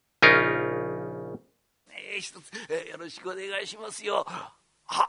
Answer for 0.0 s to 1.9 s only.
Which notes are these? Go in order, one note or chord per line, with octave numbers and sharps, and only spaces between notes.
A#1 C#3 C#4 D#4 F4 A#4